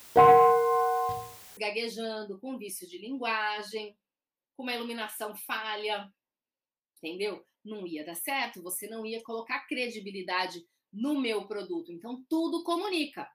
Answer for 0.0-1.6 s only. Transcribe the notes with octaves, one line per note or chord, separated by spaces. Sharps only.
A#4 F#5 C6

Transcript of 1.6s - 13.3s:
gaguejando, com vício de linguagem, com uma iluminação falha, entendeu? Não ia dar certo, você não ia colocar credibilidade no meu produto. Então, tudo comunica,